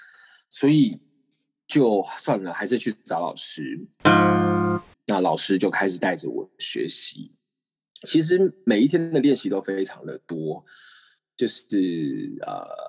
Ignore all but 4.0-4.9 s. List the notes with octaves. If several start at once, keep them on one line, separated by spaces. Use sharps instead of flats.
G#2 F3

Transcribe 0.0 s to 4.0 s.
所以就算了，还是去找老师。